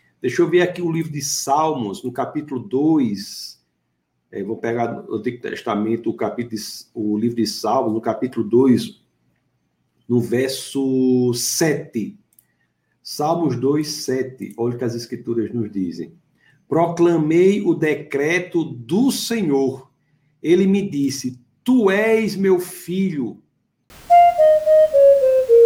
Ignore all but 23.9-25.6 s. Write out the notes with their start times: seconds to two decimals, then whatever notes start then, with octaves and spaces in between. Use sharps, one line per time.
24.10 F5
24.38 D#5
24.65 D#5
24.93 C#5
25.21 C5
25.48 A#4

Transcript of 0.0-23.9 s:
Deixa eu ver aqui o livro de Salmos, no capítulo 2. É, vou pegar o Antigo Testamento, o, capítulo o livro de Salmos, no capítulo 2, no verso 7. Salmos 2, 7. Olha o que as escrituras nos dizem. Proclamei o decreto do Senhor. Ele me disse: Tu és meu filho,